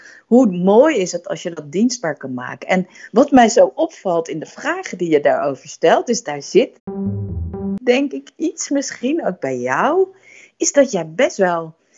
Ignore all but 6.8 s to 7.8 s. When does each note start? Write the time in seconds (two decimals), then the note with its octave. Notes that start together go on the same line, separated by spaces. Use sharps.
6.87 G3
7.06 G#2
7.29 E2
7.54 G3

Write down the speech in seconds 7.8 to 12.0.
denk ik iets misschien ook bij jou, is dat jij best wel